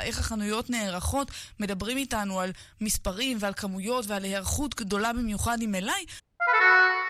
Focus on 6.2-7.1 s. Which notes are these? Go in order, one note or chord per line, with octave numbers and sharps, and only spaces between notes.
F5
B4
A4
F#4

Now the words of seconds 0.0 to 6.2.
איך החנויות נערכות, מדברים איתנו על מספרים ועל כמויות ועל היערכות גדולה במיוחד עם אליי.